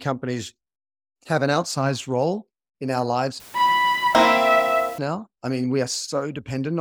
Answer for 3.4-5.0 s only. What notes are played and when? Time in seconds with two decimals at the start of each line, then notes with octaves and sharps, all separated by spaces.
3.55 B5
4.15 A#3 C4 E4 E5